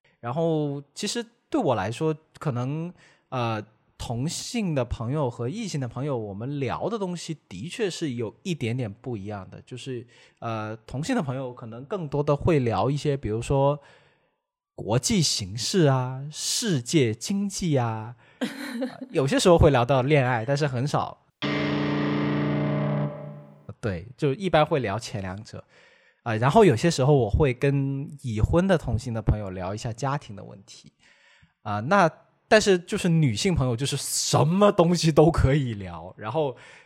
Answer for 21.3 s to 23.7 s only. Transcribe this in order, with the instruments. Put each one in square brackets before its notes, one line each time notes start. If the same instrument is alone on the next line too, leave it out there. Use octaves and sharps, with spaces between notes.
[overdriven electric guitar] D3 G#3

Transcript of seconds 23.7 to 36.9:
对，就一般会聊前两者啊、然后有些时候我会跟已婚的同性的朋友聊一下家庭的问题啊、那但是就是女性朋友就是什么东西都可以聊，然后。